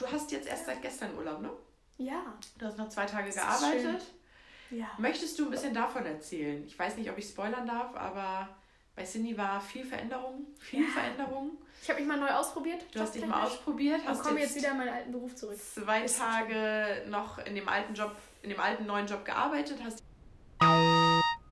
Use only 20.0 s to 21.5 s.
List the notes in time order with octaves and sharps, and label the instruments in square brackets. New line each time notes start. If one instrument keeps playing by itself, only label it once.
[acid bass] E3 [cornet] A#5 [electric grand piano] D#6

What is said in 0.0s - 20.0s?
Du hast jetzt erst seit gestern Urlaub, ne? Ja. Du hast noch zwei Tage gearbeitet. Ja. Möchtest du ein bisschen davon erzählen? Ich weiß nicht, ob ich spoilern darf, aber bei Cindy war viel Veränderung. Viel Ja. Veränderung. Ich habe mich mal neu ausprobiert. Du hast dich mal ausprobiert, Und komme jetzt, jetzt wieder in meinen alten Beruf zurück. zwei Ist Tage noch in dem alten Job, in dem alten neuen Job gearbeitet, hast